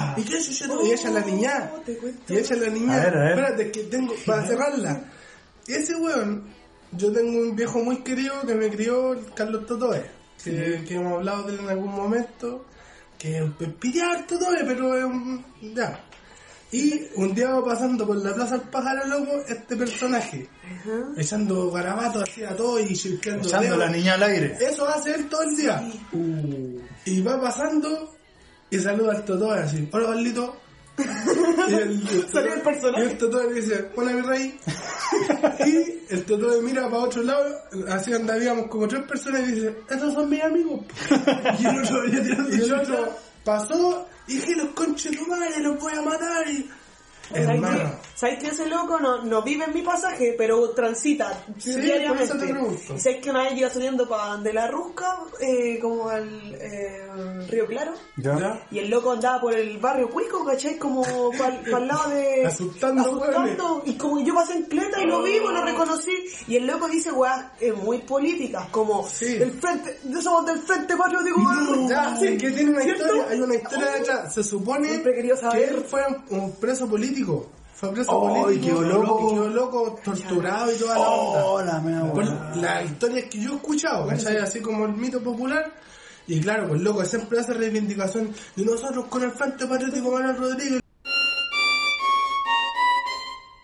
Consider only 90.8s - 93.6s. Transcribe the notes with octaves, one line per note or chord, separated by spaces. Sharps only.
F6
D6
C#6
A#5
B5
C6